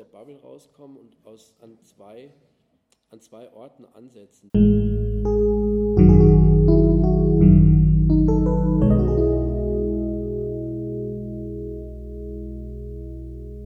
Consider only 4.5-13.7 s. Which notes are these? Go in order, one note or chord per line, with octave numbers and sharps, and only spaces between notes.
A1 A2 G#3
G#4
G#1 F#2 D#3 F#3 F#4
G#4
F#4
E4
F#4
G#1 F#2 D#3 F#3
D#4
A4
B4
B1 B2 G#3 C#5
D#5
F#4
G#4
E4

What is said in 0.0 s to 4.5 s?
Bubble rauskommen und aus, an, zwei, an zwei Orten ansetzen.